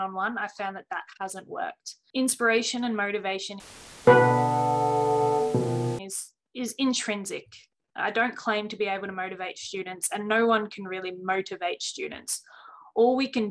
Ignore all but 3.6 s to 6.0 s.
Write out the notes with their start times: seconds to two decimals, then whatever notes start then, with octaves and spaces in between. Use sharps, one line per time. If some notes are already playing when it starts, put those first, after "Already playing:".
4.07 B2 D3 B3 A4 B4
5.55 B2 D#3 F3